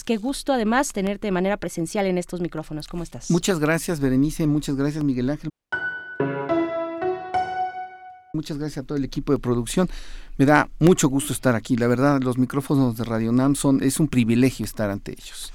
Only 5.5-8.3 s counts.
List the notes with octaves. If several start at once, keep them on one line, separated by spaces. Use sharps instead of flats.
F#6
C#3
E4
F#4
F#5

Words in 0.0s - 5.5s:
Qué gusto, además, tenerte de manera presencial en estos micrófonos. ¿Cómo estás? Muchas gracias, Berenice. Muchas gracias, Miguel Ángel.